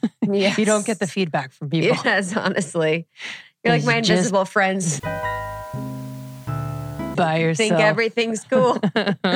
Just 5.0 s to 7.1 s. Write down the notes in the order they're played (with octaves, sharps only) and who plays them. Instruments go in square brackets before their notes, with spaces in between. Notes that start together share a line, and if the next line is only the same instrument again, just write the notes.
[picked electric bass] G1 E3 C#4 [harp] B4 D#5 G5
[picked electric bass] G#1 [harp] B5 F6 A#6
[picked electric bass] C3 G#3 C4
[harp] D2 E6 [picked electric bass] A#2
[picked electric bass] G#3 A#3 C4 [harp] E4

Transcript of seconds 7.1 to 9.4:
by Think everything's cool.